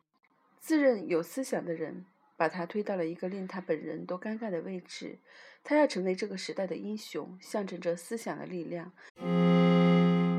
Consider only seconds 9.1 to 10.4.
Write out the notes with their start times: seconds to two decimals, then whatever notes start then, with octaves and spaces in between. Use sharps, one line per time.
9.21 F3 C4 G#4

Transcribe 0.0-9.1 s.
自认有思想的人，把他推到了一个令他本人都尴尬的位置。他要成为这个时代的英雄，象征着思想的力量，